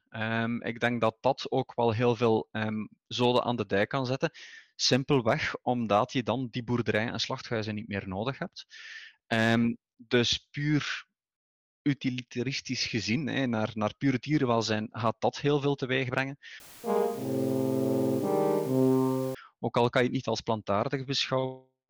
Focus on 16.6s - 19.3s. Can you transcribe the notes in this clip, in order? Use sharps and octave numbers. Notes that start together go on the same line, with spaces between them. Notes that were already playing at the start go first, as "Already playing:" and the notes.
G3 G#3 A#3
A2 C3
D#3 G3 G#3 D4
C3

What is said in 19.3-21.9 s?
Ook al kan je het niet als plantaardig beschouwen.